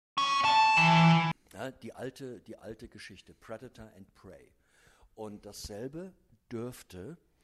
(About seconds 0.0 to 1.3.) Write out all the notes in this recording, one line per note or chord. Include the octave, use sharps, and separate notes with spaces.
C#4
A5
E3